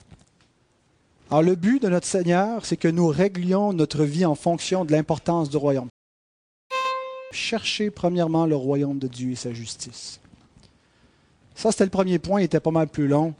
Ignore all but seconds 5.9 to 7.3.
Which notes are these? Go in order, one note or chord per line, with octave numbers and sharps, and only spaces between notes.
C5